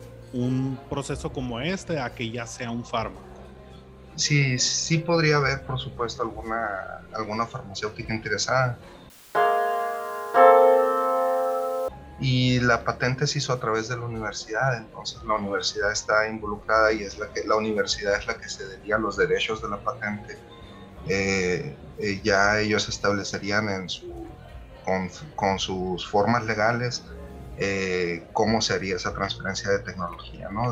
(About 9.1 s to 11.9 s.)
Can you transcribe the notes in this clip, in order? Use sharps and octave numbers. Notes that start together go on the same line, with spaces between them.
G#3 A#3 F5
A#3 C4 A4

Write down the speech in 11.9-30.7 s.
Y la patente se hizo a través de la universidad, entonces la universidad está involucrada y es la que la universidad es la que cedería los derechos de la patente. Eh, eh, ya ellos establecerían en su, con, sus formas legales eh, cómo sería esa transferencia de tecnología, ¿no?